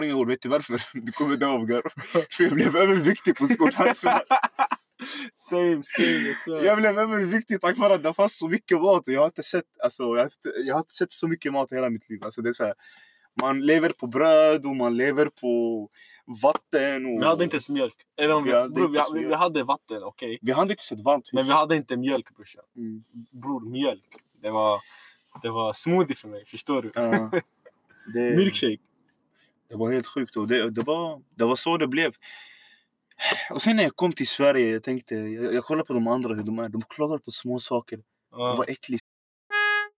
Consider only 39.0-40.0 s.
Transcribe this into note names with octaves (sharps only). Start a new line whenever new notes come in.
G#4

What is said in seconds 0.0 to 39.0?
inga ord. Vet du varför? Du kommer dö av garv. För jag blev överviktig på skolan. Så Same, same, jag. Jag blev överviktig tack vare att det fanns så mycket mat. Jag har inte sett, alltså, jag har jag har inte sett så mycket mat i hela mitt liv. Alltså, det är så här, man lever på bröd och man lever på vatten. Och... Vi hade inte ens mjölk. Eller om vi, Vi hade bror, vi, inte vi, hade vatten, okej. Vi hade inte sett varmt hus. Men vi hade inte mjölk brorsan. Mm. Bror, mjölk. Det var, det var smoothie för mig, förstår du? Ja. det, Milkshake. det var helt sjukt. Och det, det, var, det var så det blev. Och sen när jag kom till Sverige, jag tänkte, jag, jag kollade på de andra hur de är. De klagar på små saker. Det Ja. var äcklig